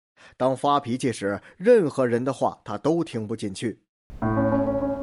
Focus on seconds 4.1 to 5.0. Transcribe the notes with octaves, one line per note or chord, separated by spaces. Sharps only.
A2
C#4
C#4
C#4
C#4